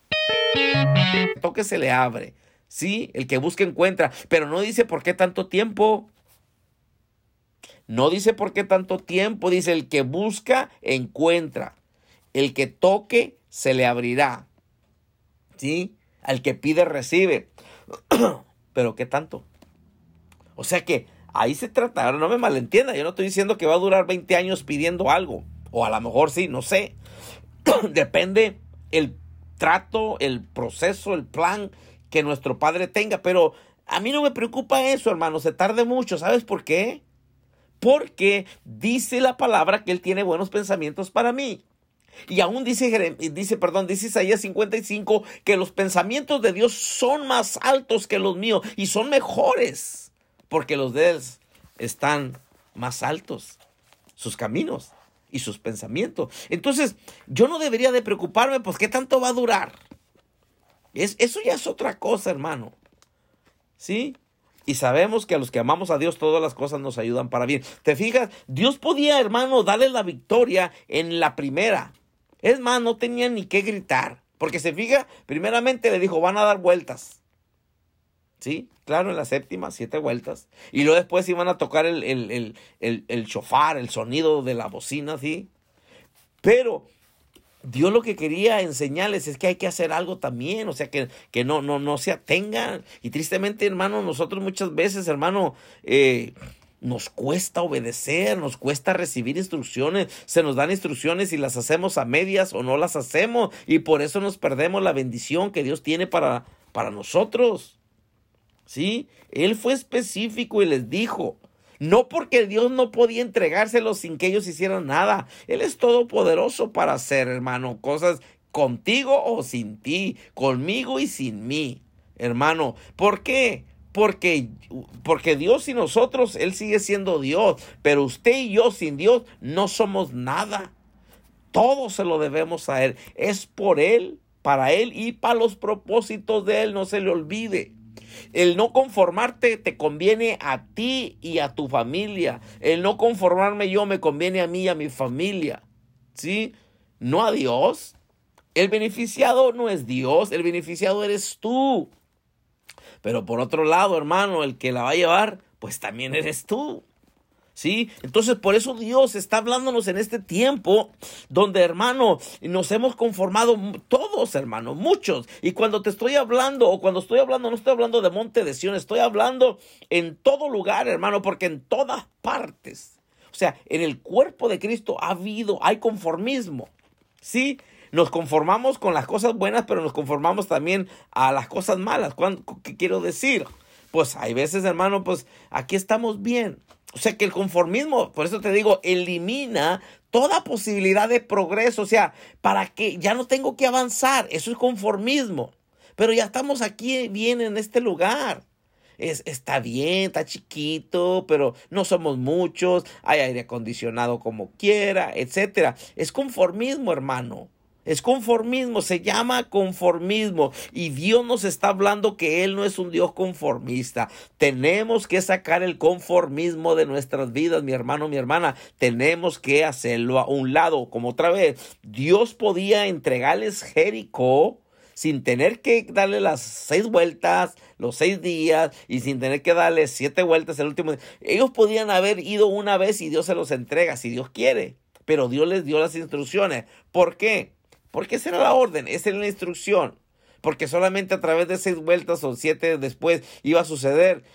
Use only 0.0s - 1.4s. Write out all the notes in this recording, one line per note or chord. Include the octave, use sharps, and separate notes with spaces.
D#5
A4 A#4
C#4
C#3 D#5
F#3 F#4
G4 A4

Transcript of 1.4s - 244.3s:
toque, se le abre. Sí, el que busca, encuentra, pero no dice por qué tanto tiempo. No dice por qué tanto tiempo, dice el que busca, encuentra. El que toque, se le abrirá. ¿Sí? Al que pide, recibe. pero ¿qué tanto? O sea que ahí se trata, ahora no me malentienda, yo no estoy diciendo que va a durar 20 años pidiendo algo. O a lo mejor sí, no sé. Depende el trato, el proceso, el plan que nuestro Padre tenga. Pero a mí no me preocupa eso, hermano. Se tarde mucho. ¿Sabes por qué? Porque dice la palabra que Él tiene buenos pensamientos para mí. Y aún dice, dice, perdón, dice Isaías 55 que los pensamientos de Dios son más altos que los míos y son mejores porque los de Él están más altos, sus caminos y sus pensamientos. Entonces, yo no debería de preocuparme, pues, ¿qué tanto va a durar? Es, eso ya es otra cosa, hermano. ¿Sí? Y sabemos que a los que amamos a Dios todas las cosas nos ayudan para bien. ¿Te fijas? Dios podía, hermano, darle la victoria en la primera. Es más, no tenía ni que gritar. Porque se fija, primeramente le dijo, van a dar vueltas. Sí, claro, en la séptima, siete vueltas. Y luego después iban a tocar el, el, el, el, el shofar, el sonido de la bocina, ¿sí? Pero Dios lo que quería enseñarles es que hay que hacer algo también, o sea, que, que no, no, no se atengan. Y tristemente, hermano, nosotros muchas veces, hermano, eh, nos cuesta obedecer, nos cuesta recibir instrucciones, se nos dan instrucciones y las hacemos a medias o no las hacemos y por eso nos perdemos la bendición que Dios tiene para, para nosotros. ¿Sí? Él fue específico y les dijo, no porque Dios no podía entregárselos sin que ellos hicieran nada. Él es todopoderoso para hacer, hermano, cosas contigo o sin ti, conmigo y sin mí, hermano. ¿Por qué? Porque, porque Dios y nosotros, Él sigue siendo Dios, pero usted y yo sin Dios no somos nada. Todo se lo debemos a Él. Es por Él, para Él y para los propósitos de Él, no se le olvide. El no conformarte te conviene a ti y a tu familia. El no conformarme yo me conviene a mí y a mi familia. ¿Sí? No a Dios. El beneficiado no es Dios, el beneficiado eres tú. Pero por otro lado, hermano, el que la va a llevar, pues también eres tú. ¿Sí? Entonces, por eso Dios está hablándonos en este tiempo donde, hermano, nos hemos conformado todos, hermano, muchos. Y cuando te estoy hablando, o cuando estoy hablando, no estoy hablando de Monte de Sion, estoy hablando en todo lugar, hermano, porque en todas partes, o sea, en el cuerpo de Cristo ha habido, hay conformismo. ¿Sí? Nos conformamos con las cosas buenas, pero nos conformamos también a las cosas malas. ¿Qué quiero decir? Pues hay veces, hermano, pues aquí estamos bien. O sea que el conformismo, por eso te digo, elimina toda posibilidad de progreso. O sea, para que ya no tengo que avanzar. Eso es conformismo. Pero ya estamos aquí bien en este lugar. Es, está bien, está chiquito, pero no somos muchos, hay aire acondicionado como quiera, etcétera. Es conformismo, hermano. Es conformismo, se llama conformismo. Y Dios nos está hablando que Él no es un Dios conformista. Tenemos que sacar el conformismo de nuestras vidas, mi hermano, mi hermana. Tenemos que hacerlo a un lado. Como otra vez, Dios podía entregarles Jericó sin tener que darle las seis vueltas, los seis días, y sin tener que darle siete vueltas el último día. Ellos podían haber ido una vez y Dios se los entrega, si Dios quiere. Pero Dios les dio las instrucciones. ¿Por qué? Porque esa era la orden, esa era la instrucción. Porque solamente a través de seis vueltas o siete después iba a suceder.